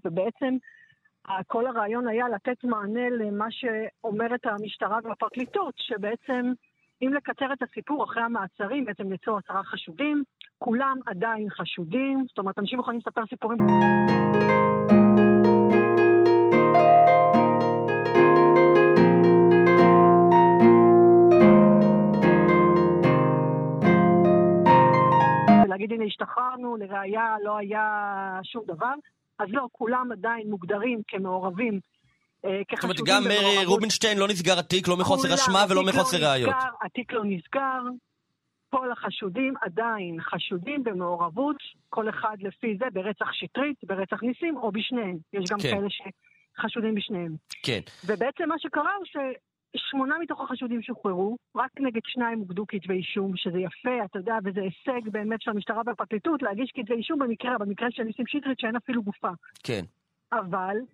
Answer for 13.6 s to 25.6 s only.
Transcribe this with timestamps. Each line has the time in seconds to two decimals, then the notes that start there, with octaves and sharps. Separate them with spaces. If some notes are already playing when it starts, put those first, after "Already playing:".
Already playing: F2 C3 G#3 C4 D#4
13.68 A#5
13.81 G#5
14.07 G#2 D#3 C4 A#4
14.34 G#4
14.40 A#4
14.49 C5
14.89 A#2 G#3 F4 D#5
15.17 G#4
15.44 A#4
15.70 A#2 A#3 F4 G#4
15.97 G#4
16.26 A#4
16.51 D#3 A#3 D#4 C5
16.74 D#5 F5
17.07 C5
17.33 A#2 A#3 D#4 A#4
17.60 A#4
17.88 G#4
18.05 A#4
18.15 D#3 C4 F4 G#4
18.36 A#4
18.56 C5
18.75 G#4
18.96 A#2 F3 C4 A#4
19.24 A#4
19.51 G#4
19.66 C5
19.77 A#2 F3 C4 F4 A#4
20.31 A#5
20.60 A#2 A#3 F4
21.31 D#5
21.40 D#2 D#3 G#3 C5
21.81 A#4
22.13 A#4
22.22 F2 D#3 C4 D#4 G#4
22.48 C5
22.76 A#4
23.03 C3 D#3 C4
23.82 G#2 F3 C4 C5
24.25 D#5
24.66 C3 D#3 C4 A#5
24.93 C6
25.12 A#5
25.20 G#5
25.47 G#3 D#4 F5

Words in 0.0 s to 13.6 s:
ובעצם כל הרעיון היה לתת מענה למה שאומרת המשטרה והפרקליטות, שבעצם, אם לקצר את הסיפור אחרי המעצרים, בעצם יצאו עשרה חשודים, כולם עדיין חשודים, זאת אומרת, אנשים יכולים לספר סיפורים